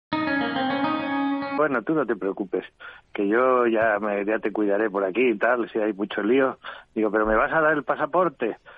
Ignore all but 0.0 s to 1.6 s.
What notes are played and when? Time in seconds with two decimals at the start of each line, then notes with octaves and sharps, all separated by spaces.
0.13 D#4
0.27 C#4
0.41 A#3
0.56 C4
0.70 C#4
0.84 D#4
1.00 C#4
1.42 C#4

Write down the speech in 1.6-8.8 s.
bueno, tú no te preocupes, que yo ya, me, ya te cuidaré por aquí y tal, si hay mucho lío. Digo, pero ¿me vas a dar el pasaporte?